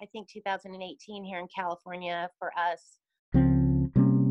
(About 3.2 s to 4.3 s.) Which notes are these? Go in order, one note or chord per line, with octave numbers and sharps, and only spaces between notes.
C#2 C#3 F3 C4
C3 G3 A#3 C#4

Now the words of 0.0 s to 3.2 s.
I think 2018 here in California for us,